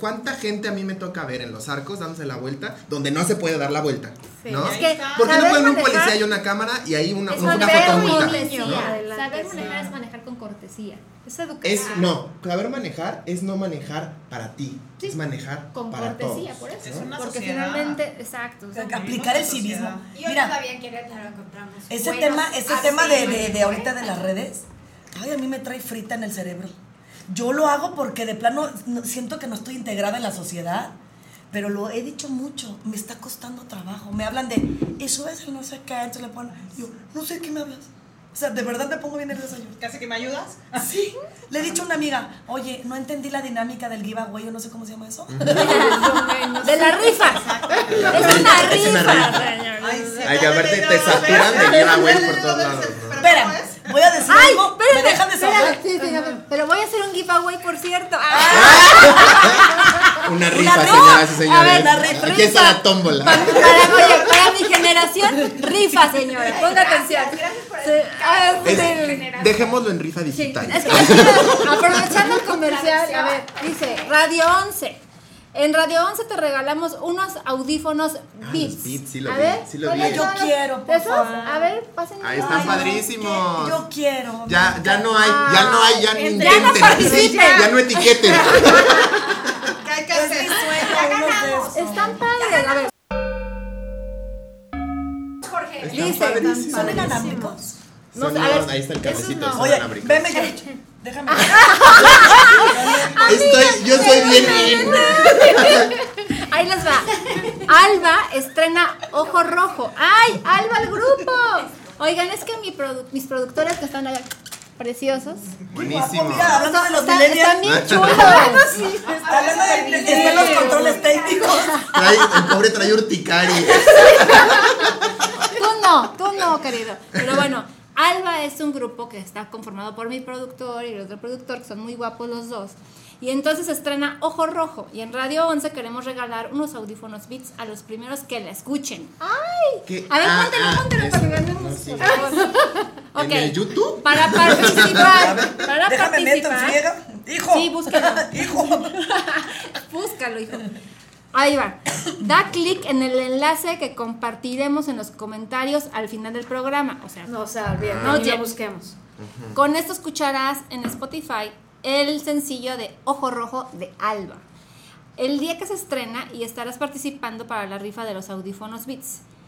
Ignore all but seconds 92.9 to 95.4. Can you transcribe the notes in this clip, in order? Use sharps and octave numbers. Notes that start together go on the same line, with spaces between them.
F#1 G3 C5 D5
D2 C#4